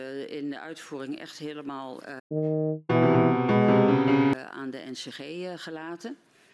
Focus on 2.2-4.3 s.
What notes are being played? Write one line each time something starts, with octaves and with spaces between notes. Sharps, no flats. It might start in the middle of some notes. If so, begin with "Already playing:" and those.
D#3
B2 E3
C3
B2
B2 G#3
C3
C#3
C#3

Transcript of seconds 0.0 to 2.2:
in de uitvoering echt helemaal